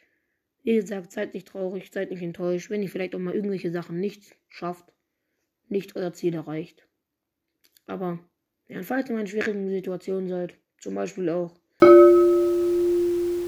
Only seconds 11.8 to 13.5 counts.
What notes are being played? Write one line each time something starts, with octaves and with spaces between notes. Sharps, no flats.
F4